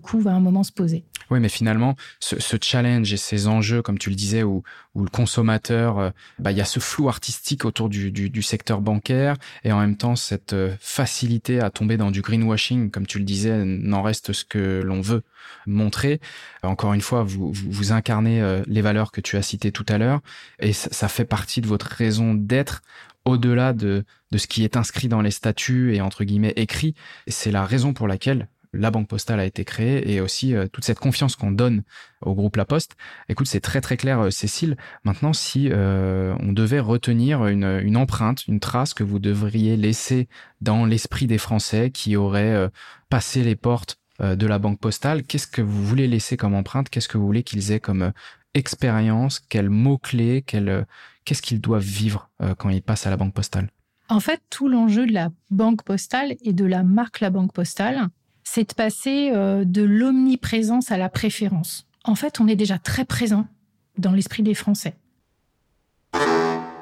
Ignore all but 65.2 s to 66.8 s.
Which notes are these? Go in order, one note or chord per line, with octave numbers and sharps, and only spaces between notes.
F2
D3
E2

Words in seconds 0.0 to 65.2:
coût va un moment se poser. Oui, mais finalement, ce, ce, challenge et ces enjeux, comme tu le disais, où, où le consommateur, euh, bah, il y a ce flou artistique autour du, du, du, secteur bancaire et en même temps cette euh, facilité à tomber dans du greenwashing, comme tu le disais, n'en reste ce que l'on veut montrer. Encore une fois, vous, vous, vous incarnez euh, les valeurs que tu as citées tout à l'heure et ça, ça fait partie de votre raison d'être au-delà de, de ce qui est inscrit dans les statuts et entre guillemets écrit. C'est la raison pour laquelle la banque postale a été créée et aussi euh, toute cette confiance qu'on donne au groupe La Poste. Écoute, c'est très très clair, euh, Cécile. Maintenant, si euh, on devait retenir une, une, empreinte, une trace que vous devriez laisser dans l'esprit des Français qui auraient passé les portes de la banque postale, qu'est-ce que vous voulez laisser comme empreinte? Qu'est-ce que vous voulez qu'ils aient comme expérience? Quels mots-clés? Qu'est-ce qu'ils doivent vivre quand ils passent à la banque postale? En fait, tout l'enjeu de la banque postale et de la marque La Banque Postale, c'est de passer euh, de l'omniprésence à la préférence. En fait, on est déjà très présent dans l'esprit des Français.